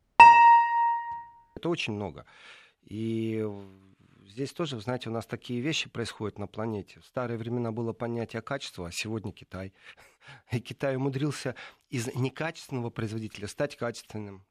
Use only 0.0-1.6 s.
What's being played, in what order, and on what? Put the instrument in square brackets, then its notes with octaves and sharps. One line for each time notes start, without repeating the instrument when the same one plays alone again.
[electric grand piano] A#5 E7